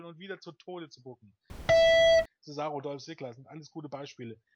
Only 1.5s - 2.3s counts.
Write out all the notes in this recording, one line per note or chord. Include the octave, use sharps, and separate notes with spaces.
E5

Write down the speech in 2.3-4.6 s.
Cesaro, Dolph Ziggler sind alles gute Beispiele